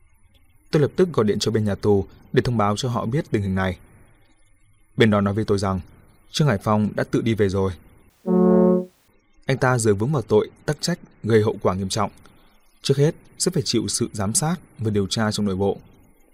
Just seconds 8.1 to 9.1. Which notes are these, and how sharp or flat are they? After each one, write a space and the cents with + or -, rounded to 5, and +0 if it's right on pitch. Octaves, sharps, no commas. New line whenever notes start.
F#3 -30 A3 +0